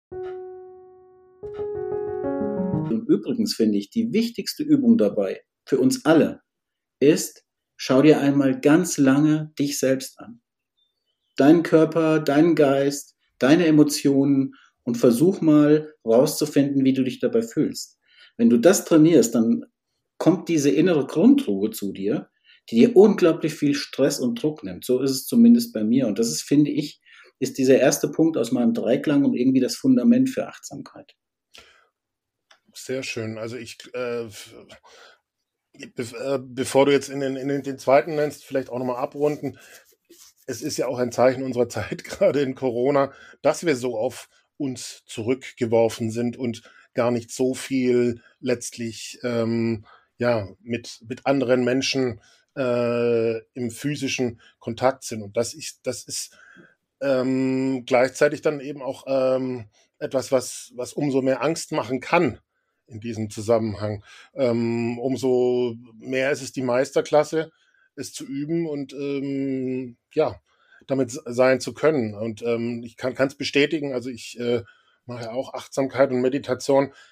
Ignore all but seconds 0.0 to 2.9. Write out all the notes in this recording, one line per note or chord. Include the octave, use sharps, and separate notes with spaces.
F#4
G#4
G#4
F#4
G#4
F#4
C#4
G#3
F#3
D#3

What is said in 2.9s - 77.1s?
Und übrigens finde ich, die wichtigste Übung dabei für uns alle ist, schau dir einmal ganz lange dich selbst an. Deinen Körper, deinen Geist, deine Emotionen und versuch mal rauszufinden, wie du dich dabei fühlst. Wenn du das trainierst, dann kommt diese innere Grundruhe zu dir, die dir unglaublich viel Stress und Druck nimmt. So ist es zumindest bei mir. Und das ist, finde ich, ist dieser erste Punkt aus meinem Dreiklang und irgendwie das Fundament für Achtsamkeit. Sehr schön. Also ich, äh, be bevor du jetzt in den, in den zweiten nennst, vielleicht auch nochmal abrunden. Es ist ja auch ein Zeichen unserer Zeit, gerade in Corona, dass wir so auf uns zurückgeworfen sind und gar nicht so viel letztlich ähm, ja mit mit anderen Menschen äh, im physischen Kontakt sind. Und das ist, das ist ähm, gleichzeitig dann eben auch ähm, etwas, was, was umso mehr Angst machen kann in diesem Zusammenhang. Ähm, umso mehr ist es die Meisterklasse, es zu üben und ähm, ja, damit sein zu können. Und ähm, ich kann es bestätigen, also ich äh, mache auch Achtsamkeit und Meditation.